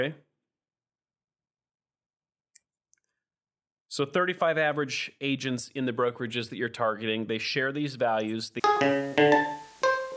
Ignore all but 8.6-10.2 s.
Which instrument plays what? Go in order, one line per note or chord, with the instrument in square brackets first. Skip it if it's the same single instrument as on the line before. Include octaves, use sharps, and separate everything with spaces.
[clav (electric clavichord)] G#4
C#3
D3
A5
C5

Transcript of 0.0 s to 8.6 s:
Okay. So 35 average agents in the brokerages that you're targeting, they share these values, they